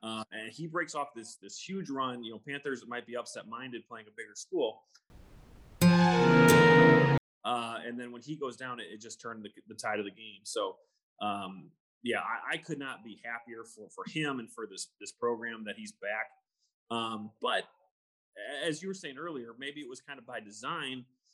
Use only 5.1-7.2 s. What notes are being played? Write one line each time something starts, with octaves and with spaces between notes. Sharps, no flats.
F3 F#5 G#5 A5
C#3 E3 B3 A#4
D3 A3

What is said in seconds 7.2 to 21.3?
Uh, and then when he goes down, it, it just turned the, the, tide of the game. So, um, yeah, I, I, could not be happier for, for him and for this this program that he's back. Um, but as you were saying earlier, maybe it was kind of by design,